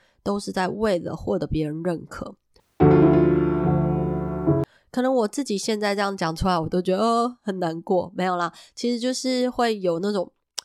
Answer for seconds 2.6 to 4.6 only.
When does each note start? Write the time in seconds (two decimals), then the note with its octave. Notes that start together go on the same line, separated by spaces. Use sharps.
2.80 D2 D3 F3 F#4
2.91 F4
3.02 E4
3.13 F4
3.63 D2 D3 F3
4.47 C#3 E4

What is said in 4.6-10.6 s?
可能我自己现在这样讲出来，我都觉得哦，很难过。没有啦，其实就是会有那种。